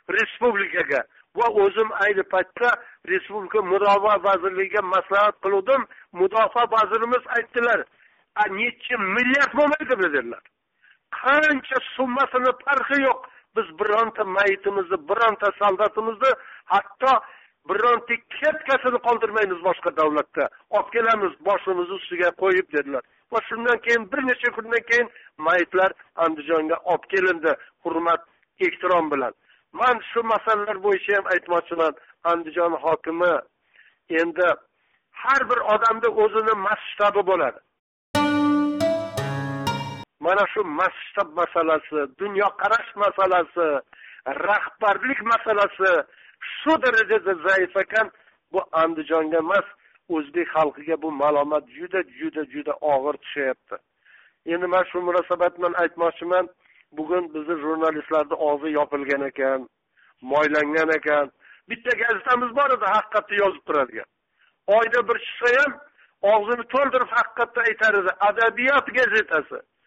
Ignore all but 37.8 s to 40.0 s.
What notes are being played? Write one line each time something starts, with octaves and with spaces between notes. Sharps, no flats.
D4
E4
C#3
A#4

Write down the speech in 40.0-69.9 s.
Mana shu masshtab masalasi dunyoqarash masalasi rahbarlik masalasi shu darajada zaif ekan. Bu andijonga emas o'zbek xalqiga bu malomat juda juda juda og'ir tushyapti. Endi man shu munosabat bilan aytmoqchiman bugun bizni jurnalistlarni og'zi yopilgan ekan moylangan ekan. Bitta gazetamiz bor edi haqiqatni yozib turadigan. Oyda bir chiqsa ham og'zini to'ldirib haqiqatni aytar edi adabiyot gazetasi.